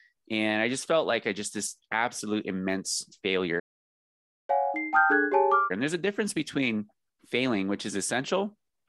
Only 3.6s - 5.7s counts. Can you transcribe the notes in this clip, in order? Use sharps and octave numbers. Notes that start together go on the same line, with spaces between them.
C#5 F5 F#5 G#5
D#4 C7
G5 A5 D#6 F6 G6
D4 G#4 A4 F#6 G#6
G4 G#4 C#5 G#5 A5
D6 F6